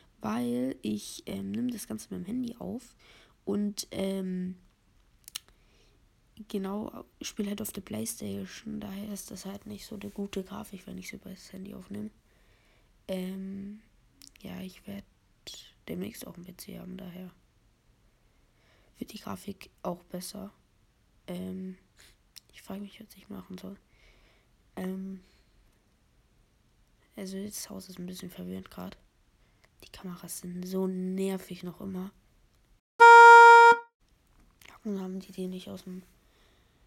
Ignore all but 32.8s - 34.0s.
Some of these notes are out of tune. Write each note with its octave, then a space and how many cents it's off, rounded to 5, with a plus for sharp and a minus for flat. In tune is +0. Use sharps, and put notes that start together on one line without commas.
A#4 +5